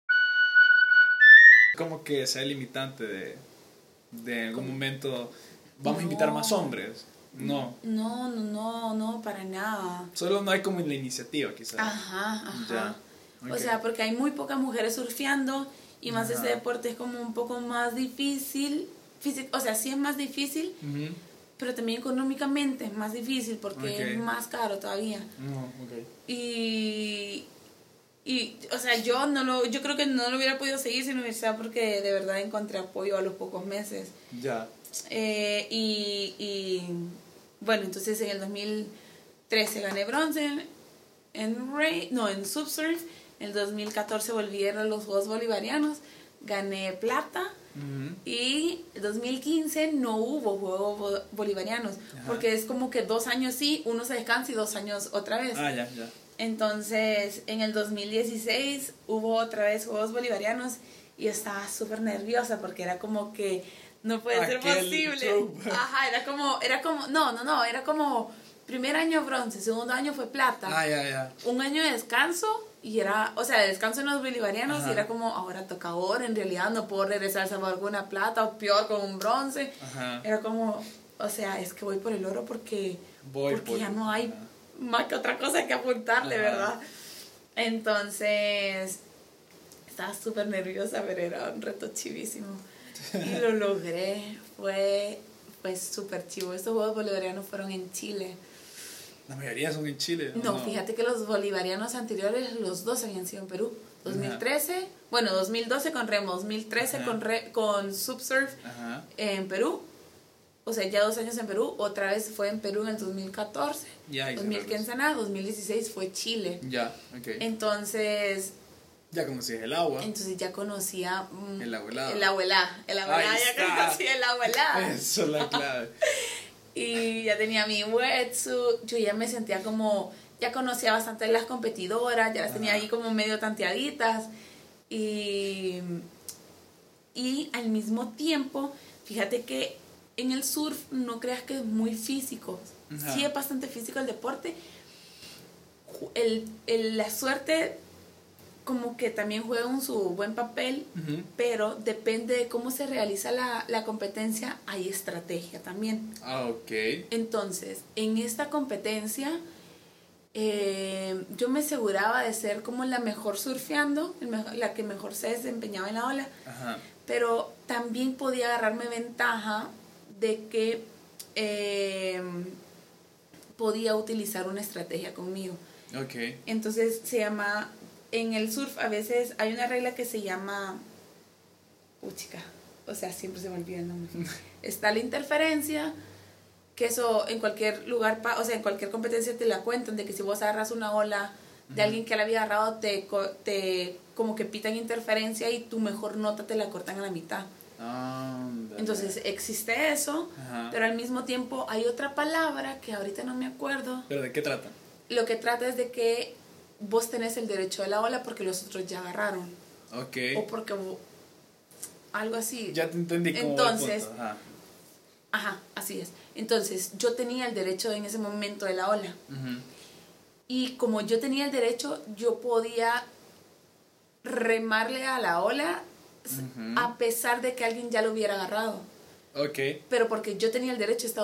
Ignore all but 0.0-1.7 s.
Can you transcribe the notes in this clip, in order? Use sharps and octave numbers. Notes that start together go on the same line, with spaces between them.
F#6
F#6
A6
A#6
B6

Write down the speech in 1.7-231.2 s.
como que sea limitante de, de algún momento vamos a invitar más hombres. No. No, no, no, no, para nada. Solo no hay como la iniciativa, quizás. Ajá, ajá. Ya, O sea, porque hay muy pocas mujeres surfeando y más Ajá. este deporte es como un poco más difícil. O sea, sí es más difícil, pero también económicamente es más difícil porque es más caro todavía. Y, y, o sea, yo no lo, yo creo que no lo hubiera podido seguir sin universidad porque de verdad encontré apoyo a los pocos meses. Ya. Eh, y, y, bueno, entonces en el 2013 gané bronce en, en Ray, no, en Subsurf. El 2014 volvieron los Juegos Bolivarianos, gané plata. Ujú. Y en 2015 no hubo Juegos Bo- Bolivarianos, Ajá. porque es como que dos años sí, uno se descansa y dos años otra vez. Ah, ya, ya. Entonces, en el 2016 hubo otra vez Juegos Bolivarianos y estaba súper nerviosa porque era como que no puede ser Aquel posible. show. Ajá, era como, era como, no, no, no, era como, primer año bronce, segundo año fue plata, Ah, ya, ya. un año de descanso y era, o sea, de descanso en los bolivarianos Ajá. y era como, ahora toca ahora, en realidad no puedo regresar salvo alguna plata o peor con un bronce. Ajá. Era como, o sea, es que voy por el oro porque, Voy porque por- ya no hay más que otra cosa que apuntarle, Ajá. ¿verdad? Entonces, estaba súper nerviosa, pero era un reto chivísimo. Y lo logré, fue, fue súper chivo. Estos Juegos Bolivarianos fueron en Chile. La mayoría son en Chile. ¿o No, fíjate que los bolivarianos anteriores, los dos habían sido en Perú. 2013, bueno, 2012 con remo, 2013 Ajá. con, re- con subsurf Ajá. en Perú. O sea, ya dos años en Perú, otra vez fue en Perú en el 2014, Ya, ahí se 2015 regresa. nada, 2016 fue Chile. Ya, ok. Entonces, Ya conocí el agua. entonces ya conocía mm, El abuelado. El abuela, el abuela, Ahí ya está. conocía el abuela. Eso es la clave. Y ya tenía mi wetsuit, yo ya me sentía como, ya conocía bastante las competidoras, ya las tenía ahí como medio tanteaditas. Y, y al mismo tiempo, fíjate que en el surf no creas que es muy físico. Ajá. Sí es bastante físico el deporte. El, el- la suerte como que también juega un su buen papel, pero depende de cómo se realiza la, la competencia, hay estrategia también. Ah, ok. Entonces, en esta competencia, eh, yo me aseguraba de ser como la mejor surfeando, mejor- la que mejor se desempeñaba en la ola, Ajá. pero también podía agarrarme ventaja de que eh, podía utilizar una estrategia conmigo. Ok. Entonces se llama, en el surf a veces hay una regla que se llama, chica, o sea, siempre se me olvida el nombre. Está la interferencia, que eso en cualquier lugar, pa- o sea, en cualquier competencia te la cuentan, de que si vos agarras una ola de alguien que la había agarrado, te, te como que pitan interferencia y tu mejor nota te la cortan a la mitad. Entonces existe eso, Ajá. pero al mismo tiempo hay otra palabra que ahorita no me acuerdo, ¿Pero de qué trata? lo que trata es de que vos tenés el derecho de la ola porque los otros ya agarraron. Ok. O porque algo así. Ya te entendí Entonces. Ajá. ajá, así es. Entonces, yo tenía el derecho en ese momento de la ola. Y como yo tenía el derecho, yo podía remarle a la ola a pesar de que alguien ya lo hubiera agarrado. Ok. Pero porque yo tenía el derecho, esta